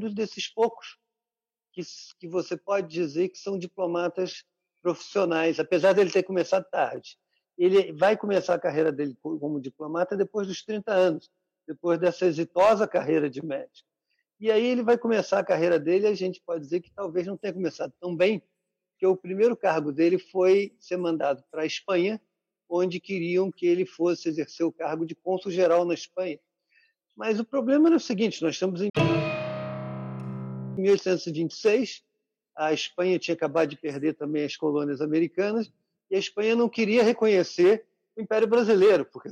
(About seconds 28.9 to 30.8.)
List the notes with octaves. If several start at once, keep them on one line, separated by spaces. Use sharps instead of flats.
C2 D3 E4 D#5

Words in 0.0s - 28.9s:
desses poucos que, que você pode dizer que são diplomatas profissionais, apesar dele ter começado tarde. Ele vai começar a carreira dele como diplomata depois dos 30 anos, depois dessa exitosa carreira de médico. E aí ele vai começar a carreira dele, a gente pode dizer que talvez não tenha começado tão bem, porque o primeiro cargo dele foi ser mandado para a Espanha, onde queriam que ele fosse exercer o cargo de cônsul-geral na Espanha. Mas o problema era o seguinte: nós estamos em